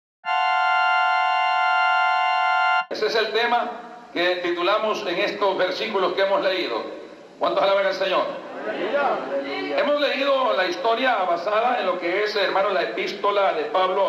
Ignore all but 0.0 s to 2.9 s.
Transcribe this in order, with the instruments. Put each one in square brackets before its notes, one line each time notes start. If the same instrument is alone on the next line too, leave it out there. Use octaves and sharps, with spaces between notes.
[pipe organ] F5 F#5 A5 C6 F6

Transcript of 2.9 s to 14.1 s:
Ese es el tema que titulamos en estos versículos que hemos leído. ¿Cuántos alaban al Señor? Hemos leído la historia basada en lo que es, hermano, la epístola de Pablo